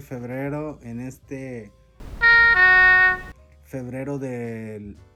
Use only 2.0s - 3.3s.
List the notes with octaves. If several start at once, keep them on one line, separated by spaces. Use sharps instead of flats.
A#4
F#4